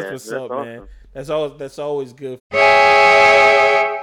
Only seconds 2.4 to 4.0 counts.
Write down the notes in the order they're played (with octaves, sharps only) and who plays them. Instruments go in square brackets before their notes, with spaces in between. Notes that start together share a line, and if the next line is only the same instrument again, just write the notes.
[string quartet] G#4 C#5 E5 G5 G#5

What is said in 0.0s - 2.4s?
Yeah, what's that's up, man. That's always that's always good